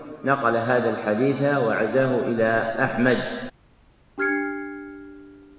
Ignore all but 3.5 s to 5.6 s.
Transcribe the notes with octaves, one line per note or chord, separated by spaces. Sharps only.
D4 G4 F6 G#6 C7 C#7